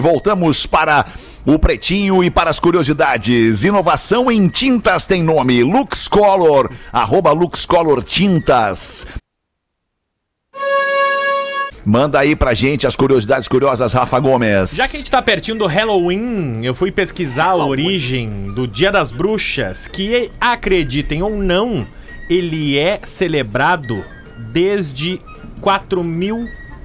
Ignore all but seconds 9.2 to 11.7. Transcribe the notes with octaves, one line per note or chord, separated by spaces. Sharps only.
C#5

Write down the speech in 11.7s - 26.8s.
Manda aí pra gente as curiosidades curiosas, Rafa Gomes. Já que a gente tá pertinho do Halloween, eu fui pesquisar a origem do Dia das Bruxas, que acreditem ou não, ele é celebrado desde 4000